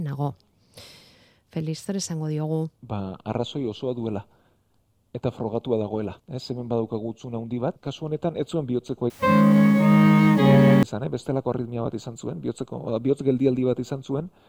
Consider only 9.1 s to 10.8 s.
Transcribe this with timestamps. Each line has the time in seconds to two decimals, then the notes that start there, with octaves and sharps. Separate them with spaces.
9.21 D#3 G#3 C#4 C5
9.51 C#5
9.79 D#3 G#3 D#4
10.37 C#3 G3 A#3 C#4 G#4